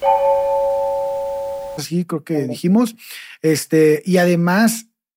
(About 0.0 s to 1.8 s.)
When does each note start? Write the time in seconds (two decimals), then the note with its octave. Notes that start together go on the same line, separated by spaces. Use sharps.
0.02 C#5 G5 A5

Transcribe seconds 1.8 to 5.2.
así, creo que dijimos. Este, y además,